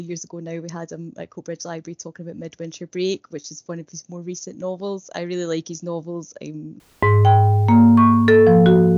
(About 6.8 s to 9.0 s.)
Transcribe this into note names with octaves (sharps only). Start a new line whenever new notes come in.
G#2
G5
A#3
C#6
A4
F3
F#4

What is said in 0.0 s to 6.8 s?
of years ago now, we had him at Coatbridge Library talking about Midwinter Break, which is one of his more recent novels. I really like his novels. Um,